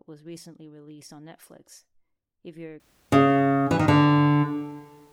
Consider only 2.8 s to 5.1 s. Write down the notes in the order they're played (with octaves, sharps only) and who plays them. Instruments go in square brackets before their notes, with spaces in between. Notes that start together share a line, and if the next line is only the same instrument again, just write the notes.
[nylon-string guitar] C#3
E3
D#3
D3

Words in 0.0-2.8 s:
was recently released on Netflix. If you're